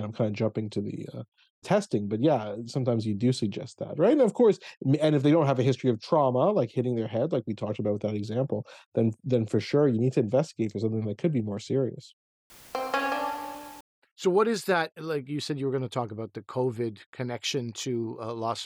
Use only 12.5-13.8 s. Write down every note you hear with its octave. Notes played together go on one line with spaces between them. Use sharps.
C4
C#4
D4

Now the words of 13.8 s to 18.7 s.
So, what is that? Like you said, you were going to talk about the COVID connection to uh, loss